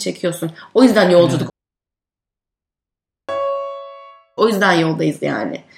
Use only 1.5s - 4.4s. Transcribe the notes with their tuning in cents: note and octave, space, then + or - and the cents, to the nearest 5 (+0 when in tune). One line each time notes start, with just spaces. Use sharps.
C#5 +0 E5 +5